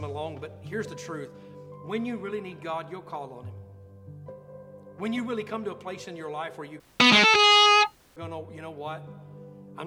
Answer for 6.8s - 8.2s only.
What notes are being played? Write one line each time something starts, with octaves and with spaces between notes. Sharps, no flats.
B3
G#3
A4
G#4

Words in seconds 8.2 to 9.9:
going to, you know what? I'm